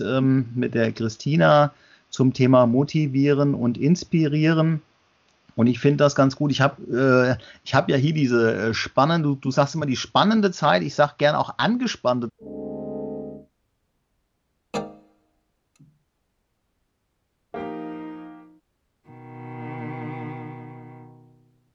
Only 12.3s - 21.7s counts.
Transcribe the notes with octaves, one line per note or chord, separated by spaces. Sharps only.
D2 D3 G#3 C4 A4 D#5
G#2 A#3 D5 F5 G5
F3 A#3 D#4 G4
B2 D#3